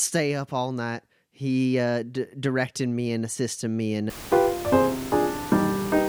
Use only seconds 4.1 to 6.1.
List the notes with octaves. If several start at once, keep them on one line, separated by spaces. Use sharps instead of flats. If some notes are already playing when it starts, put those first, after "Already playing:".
F4 G4 B4
D5
C3 G#4 C5
D4 F4 G#4
G3 D#4 G4
D#4 G4 B4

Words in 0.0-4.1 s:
stay up all night. He uh, d- directed me and assisted me in